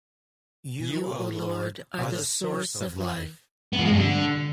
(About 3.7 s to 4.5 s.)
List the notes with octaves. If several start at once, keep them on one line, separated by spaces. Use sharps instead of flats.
B3
F3
G#3
G2
D3